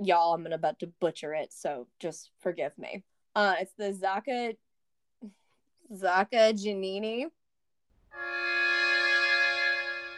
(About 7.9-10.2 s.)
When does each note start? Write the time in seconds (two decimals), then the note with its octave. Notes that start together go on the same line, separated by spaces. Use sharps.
8.14 F4 C#5 D5 G#5